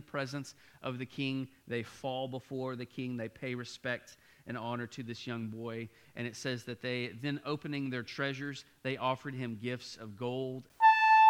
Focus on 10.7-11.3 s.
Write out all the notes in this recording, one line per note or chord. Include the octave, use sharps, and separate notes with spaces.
A5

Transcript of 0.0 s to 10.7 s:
presence of the king. They fall before the king. They pay respect and honor to this young boy. And it says that they, then opening their treasures, they offered him gifts of gold